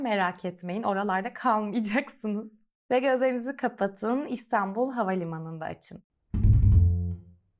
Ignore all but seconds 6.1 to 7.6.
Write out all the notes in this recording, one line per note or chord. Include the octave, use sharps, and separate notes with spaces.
G2
A2
C#3
G2
F2